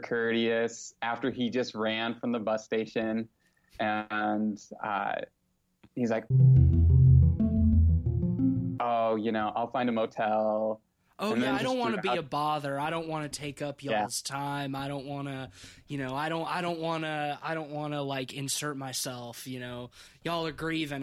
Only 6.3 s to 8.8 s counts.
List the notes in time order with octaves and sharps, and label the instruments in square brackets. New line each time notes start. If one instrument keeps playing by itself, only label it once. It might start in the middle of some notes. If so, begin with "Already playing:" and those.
Already playing: [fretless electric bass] C3
E3
E2
E2
C3
E2
E3
A3
E2
E2
E3
A#2
F3
C4
A#2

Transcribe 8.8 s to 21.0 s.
"Oh, you know, I'll find a motel." Oh yeah, I don't want to be a bother. I don't want to take up y'all's time. I don't want to, you know, I don't I don't want to I don't want to like insert myself, you know. Y'all are grieving.